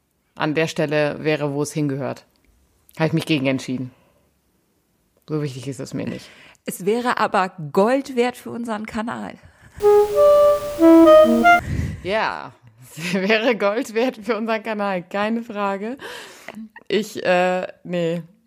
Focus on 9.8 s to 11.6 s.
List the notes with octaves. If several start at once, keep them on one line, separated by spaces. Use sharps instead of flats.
G#4
D5
E4
D#5
A#3
F5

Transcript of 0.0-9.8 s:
an der Stelle wäre, wo es hingehört. Habe ich mich gegen entschieden. So wichtig ist es mir nicht. Es wäre aber Gold wert für unseren Kanal.